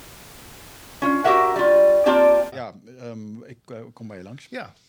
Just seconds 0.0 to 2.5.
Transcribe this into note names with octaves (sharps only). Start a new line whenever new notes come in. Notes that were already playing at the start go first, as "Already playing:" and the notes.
C#4 F4
F#4 G4 A#4 E5 F#5
G3 F4
A#3 C4 F4 G4 D5 A5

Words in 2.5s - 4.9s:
ja, ehm, ik kom bij je langs. ja.